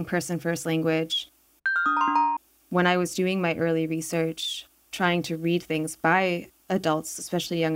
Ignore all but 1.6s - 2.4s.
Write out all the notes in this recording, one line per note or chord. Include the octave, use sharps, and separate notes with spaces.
G6
F6
D4 D#6
A#5
C6
D4
A#5